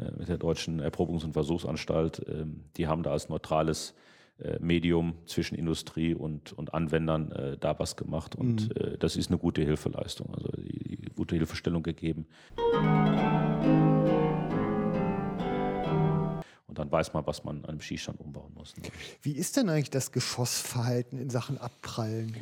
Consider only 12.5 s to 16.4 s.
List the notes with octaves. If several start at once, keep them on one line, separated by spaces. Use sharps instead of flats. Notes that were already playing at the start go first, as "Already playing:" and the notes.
A#4
D#3 G#3 C#4 D#5
F#5
F5
E5
F5
D#3 F#3 A3 D4 E5
D#3 G#3 C4 D#4
D#3 F#3 A#3 D4
A2 E3 G#3 C4
F2 D3 G3
D3 G3 B3 F5
F#2 D#3 G3 E5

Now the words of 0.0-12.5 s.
äh, mit der Deutschen Erprobungs- und Versuchsanstalt. Ähm, die haben da als neutrales äh, Medium zwischen Industrie und, und Anwendern äh, da was gemacht und mhm. äh, das ist eine gute Hilfeleistung, also die, die gute Hilfestellung gegeben